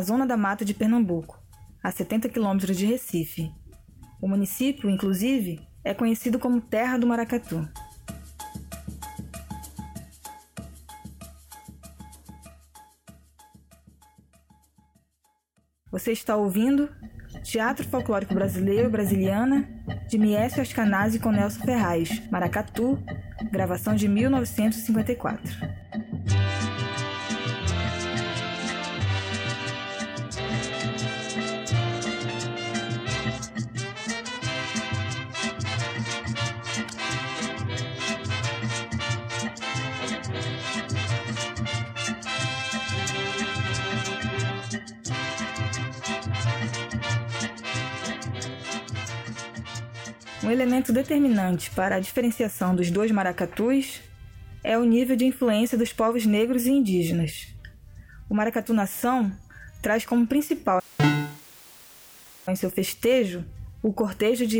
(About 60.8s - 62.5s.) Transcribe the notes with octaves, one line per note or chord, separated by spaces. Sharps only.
D3 D4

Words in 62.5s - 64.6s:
em seu festejo o cortejo de